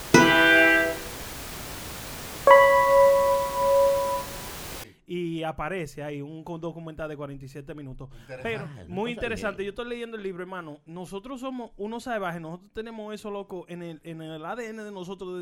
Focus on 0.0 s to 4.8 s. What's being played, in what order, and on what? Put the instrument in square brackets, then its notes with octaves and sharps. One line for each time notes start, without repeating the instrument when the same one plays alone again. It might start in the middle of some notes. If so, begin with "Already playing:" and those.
[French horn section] E3 G4 [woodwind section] E4 E5 [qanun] B4
[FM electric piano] C#5 B5